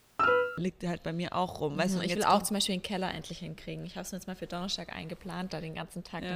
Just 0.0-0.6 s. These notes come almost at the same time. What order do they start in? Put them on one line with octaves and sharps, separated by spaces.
E6 F6 B4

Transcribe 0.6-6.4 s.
liegt halt bei mir auch rum. Weißt du, Mhm, und ich will jetzt auch zum Beispiel den Keller endlich hinkriegen. Ich habe es mir jetzt mal für Donnerstag eingeplant, da den ganzen Tag Ja.